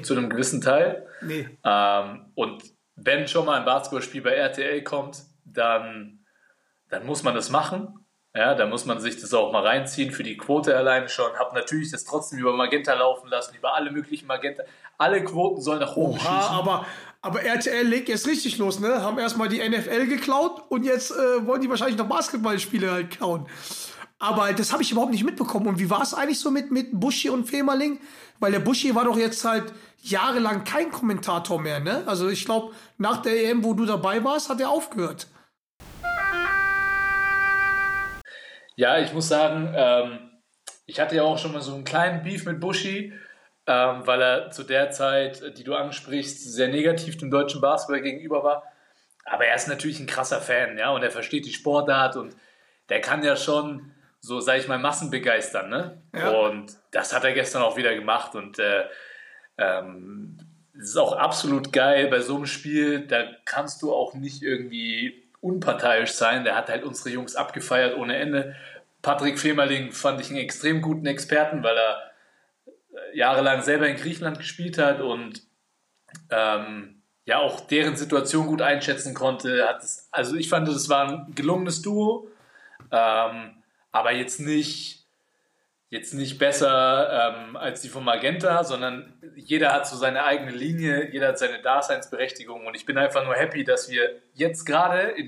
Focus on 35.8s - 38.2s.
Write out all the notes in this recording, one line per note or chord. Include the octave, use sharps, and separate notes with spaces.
F5
G4
F4
G4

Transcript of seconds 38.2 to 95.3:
Ja, ich muss sagen, ähm, ich hatte ja auch schon mal so einen kleinen Beef mit Buschi, ähm, weil er zu der Zeit, die du ansprichst, sehr negativ dem deutschen Basketball gegenüber war. Aber er ist natürlich ein krasser Fan, ja, und er versteht die Sportart und der kann ja schon so, sag ich mal, Massen begeistern, ne? Ja. Und das hat er gestern auch wieder gemacht und äh, ähm, es ist auch absolut geil bei so einem Spiel, da kannst du auch nicht irgendwie unparteiisch sein. Der hat halt unsere Jungs abgefeiert ohne Ende. Patrick Femerling fand ich einen extrem guten Experten, weil er äh, jahrelang selber in Griechenland gespielt hat und ähm, ja auch deren Situation gut einschätzen konnte. Hat es, also ich fand, es war ein gelungenes Duo, ähm, aber jetzt nicht jetzt nicht besser ähm, als die von Magenta, sondern jeder hat so seine eigene Linie, jeder hat seine Daseinsberechtigung und ich bin einfach nur happy, dass wir jetzt gerade in